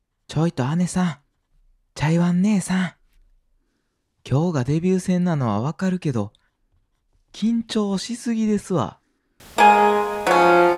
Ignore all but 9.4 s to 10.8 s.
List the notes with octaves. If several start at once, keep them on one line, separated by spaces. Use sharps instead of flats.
G#3 A#3 G#5
F3 F#3 C#4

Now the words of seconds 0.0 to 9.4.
ちょいと姉さん。チャイワン姉さん。今日がデビュー戦なのはわかるけど、緊張しすぎですわ。